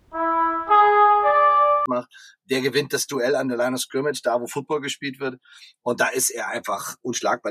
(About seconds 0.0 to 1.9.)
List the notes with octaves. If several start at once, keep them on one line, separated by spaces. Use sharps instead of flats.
E4
G#4
D5